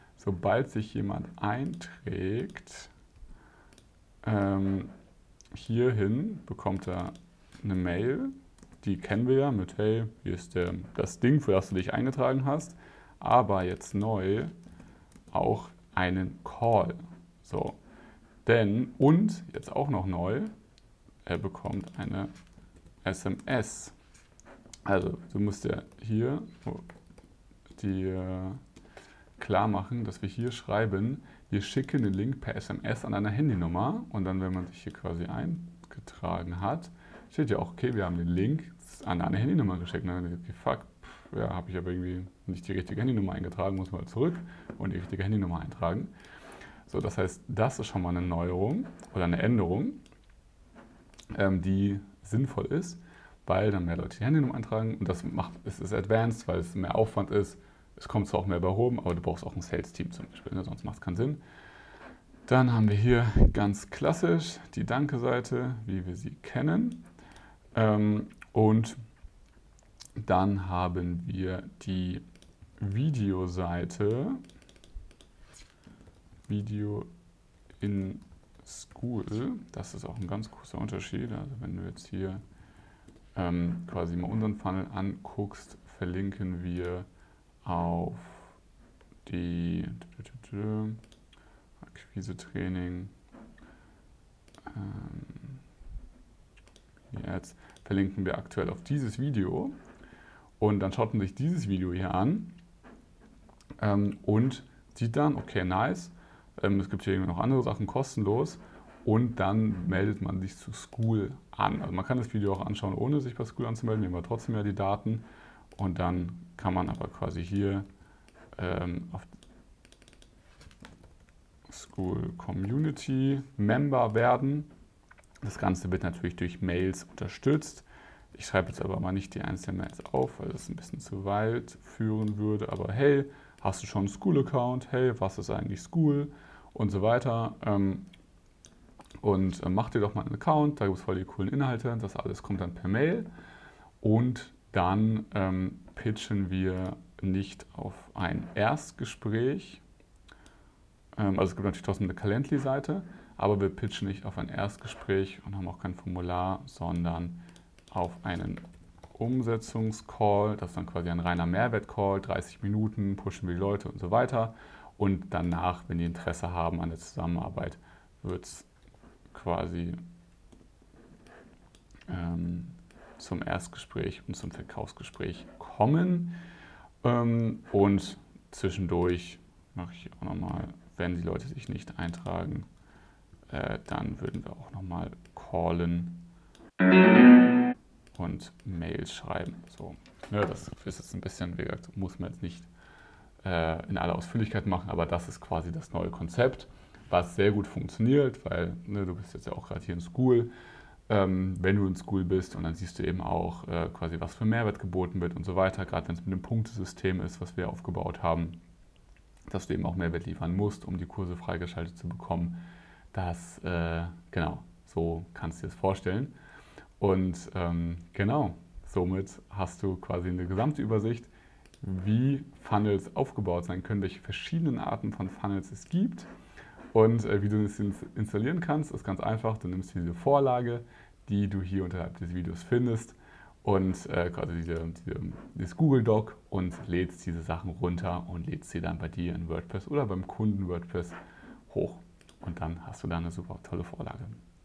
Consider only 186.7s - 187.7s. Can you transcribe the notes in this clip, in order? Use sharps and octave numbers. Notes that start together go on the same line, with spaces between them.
F#2
F#3
A2
B2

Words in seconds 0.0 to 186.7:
sobald sich jemand einträgt, ähm, hierhin bekommt er eine Mail, die kennen wir ja mit, hey, hier ist der, das Ding, für das du dich eingetragen hast, aber jetzt neu auch einen Call. So, denn, und jetzt auch noch neu, er bekommt eine SMS. Also, du musst ja hier die äh, klar machen, dass wir hier schreiben, wir schicken den Link per SMS an eine Handynummer und dann, wenn man sich hier quasi eingetragen hat, steht ja auch, okay, wir haben den Link an eine Handynummer geschickt. Und dann okay, fuck, pff, ja, habe ich aber irgendwie nicht die richtige Handynummer eingetragen, muss mal zurück und die richtige Handynummer eintragen. So, das heißt, das ist schon mal eine Neuerung oder eine Änderung, ähm, die sinnvoll ist weil dann mehr Leute die Handynummer eintragen und das macht, es ist advanced, weil es mehr Aufwand ist. Es kommt zwar auch mehr bei Home, aber du brauchst auch ein Sales-Team zum Beispiel, ne? sonst macht es keinen Sinn. Dann haben wir hier ganz klassisch die Danke-Seite, wie wir sie kennen. Ähm, und dann haben wir die Videoseite, Video in School. Das ist auch ein ganz großer Unterschied. Also wenn du jetzt hier ähm, quasi mal unseren Funnel anguckst, verlinken wir auf die Akquise-Training, ähm, Ads, verlinken wir aktuell auf dieses Video und dann schaut man sich dieses Video hier an ähm, und sieht dann, okay, nice, ähm, es gibt hier noch andere Sachen kostenlos und dann meldet man sich zu School an. Also man kann das Video auch anschauen, ohne sich bei School anzumelden, nehmen wir trotzdem ja die Daten und dann kann man aber quasi hier ähm, auf School Community Member werden. Das Ganze wird natürlich durch Mails unterstützt. Ich schreibe jetzt aber mal nicht die einzelnen Mails auf, weil das ein bisschen zu weit führen würde. Aber hey, hast du schon einen School-Account? Hey, was ist eigentlich School? Und so weiter. Ähm, und äh, mach dir doch mal einen Account, da gibt es voll die coolen Inhalte, das alles kommt dann per Mail und dann ähm, pitchen wir nicht auf ein Erstgespräch, ähm, also es gibt natürlich trotzdem eine Calendly-Seite, aber wir pitchen nicht auf ein Erstgespräch und haben auch kein Formular, sondern auf einen Umsetzungscall, das ist dann quasi ein reiner Mehrwert-Call, 30 Minuten, pushen wir die Leute und so weiter. Und danach, wenn die Interesse haben an der Zusammenarbeit, wird es quasi ähm, zum Erstgespräch und zum Verkaufsgespräch kommen. Ähm, und zwischendurch mache ich auch nochmal wenn die Leute sich nicht eintragen, äh, dann würden wir auch nochmal callen